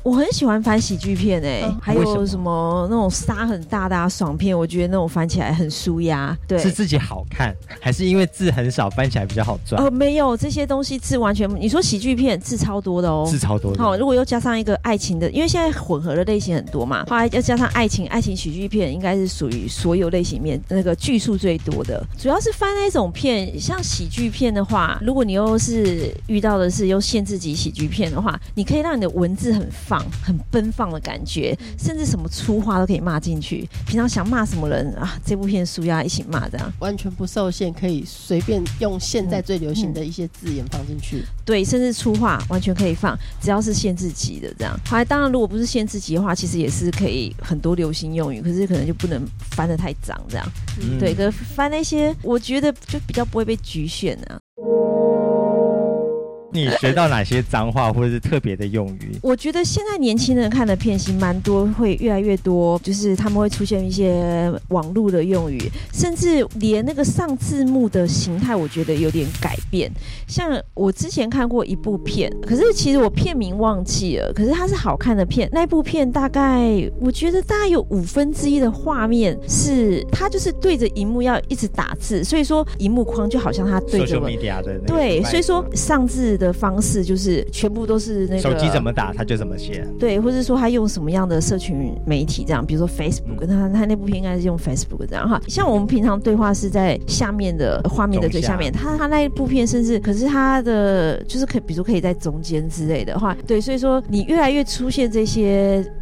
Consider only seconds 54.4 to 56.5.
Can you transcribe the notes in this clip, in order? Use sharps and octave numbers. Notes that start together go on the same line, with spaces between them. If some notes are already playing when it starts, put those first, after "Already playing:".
D#2 G#3 A#3 A#4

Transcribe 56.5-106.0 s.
你学到哪些脏话或者是特别的用语？我觉得现在年轻人看的片型蛮多，会越来越多，就是他们会出现一些网络的用语，甚至连那个上字幕的形态，我觉得有点改变。像我之前看过一部片，可是其实我片名。名忘记了，可是它是好看的片。那部片大概我觉得大概有五分之一的画面是它就是对着荧幕要一直打字，所以说荧幕框就好像它对着我。对，所以说上字的方式就是全部都是那个手机怎么打他就怎么写。对，或者说他用什么样的社群媒体这样，比如说 Facebook，他他那部片应该是用 Facebook 这样哈。像我们平常对话是在下面的画面的最下面，他他那一部片甚至可是他的就是可比如说可以在中间之类的话。对，所以说你越来越出现这些